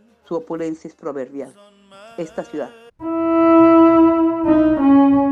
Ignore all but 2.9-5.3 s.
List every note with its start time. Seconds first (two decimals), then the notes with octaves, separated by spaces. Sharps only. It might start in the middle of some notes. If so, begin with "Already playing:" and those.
3.04 E4
4.46 D#4
4.80 C#4